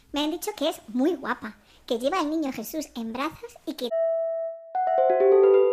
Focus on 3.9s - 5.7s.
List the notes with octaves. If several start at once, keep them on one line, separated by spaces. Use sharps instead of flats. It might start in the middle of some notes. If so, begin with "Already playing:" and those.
Already playing: E5
F#5
E5
C5
F#4
G4
A4
B4
B4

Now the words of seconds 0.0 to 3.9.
Me han dicho que es muy guapa que lleva al niño Jesús en brazos y que